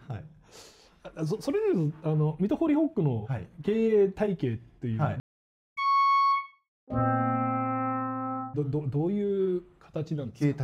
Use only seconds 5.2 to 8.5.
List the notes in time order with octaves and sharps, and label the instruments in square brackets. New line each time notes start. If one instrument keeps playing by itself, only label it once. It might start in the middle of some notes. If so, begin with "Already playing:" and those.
[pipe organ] C#6
[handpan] A#2 B3 D#5 [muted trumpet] C4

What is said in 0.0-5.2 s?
はい。あそそれであの水戸ホリホックのはい。経営体系っていう、はい。